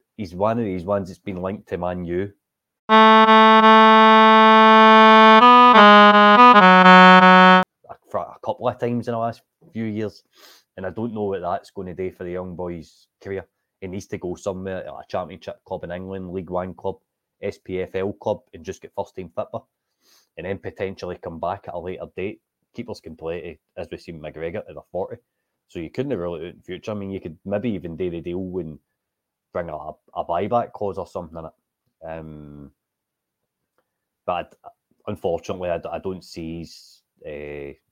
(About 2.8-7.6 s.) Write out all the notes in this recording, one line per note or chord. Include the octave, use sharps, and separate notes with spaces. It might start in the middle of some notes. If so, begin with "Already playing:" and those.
A3
A3
A3
B3
A3
G#3
G#3
B3
G#3
F#3
F#3
F#3